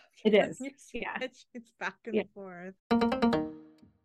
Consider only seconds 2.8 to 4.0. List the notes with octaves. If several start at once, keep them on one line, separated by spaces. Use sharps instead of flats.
A#3
A#3
C4
A#3
D#3